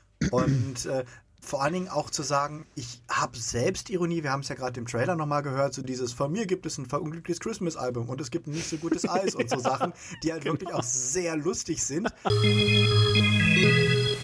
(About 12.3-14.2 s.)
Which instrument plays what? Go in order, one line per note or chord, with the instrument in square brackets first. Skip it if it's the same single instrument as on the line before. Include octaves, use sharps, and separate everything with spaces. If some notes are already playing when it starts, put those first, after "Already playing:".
Already playing: [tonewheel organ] A2 G#4
G#3
A2
G#2
G#3
E3
F#4
B2 G#4
B2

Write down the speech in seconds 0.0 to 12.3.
und äh, vor allen Dingen auch zu sagen, ich habe Selbstironie, wir haben es ja gerade im Trailer nochmal gehört, so dieses, von mir gibt es ein verunglückliches Christmas-Album und es gibt ein nicht so gutes Eis und so Sachen, die halt wirklich auch sehr lustig sind.